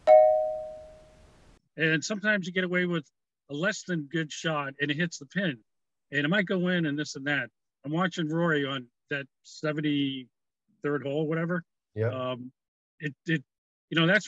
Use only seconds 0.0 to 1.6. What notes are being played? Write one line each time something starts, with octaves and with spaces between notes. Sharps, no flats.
D#5 F#5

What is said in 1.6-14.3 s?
And sometimes you get away with a less than good shot and it hits the pin. And it might go in and this and that. I'm watching Rory on that 73rd hole, whatever. Yeah. Um, it, it, you know, that's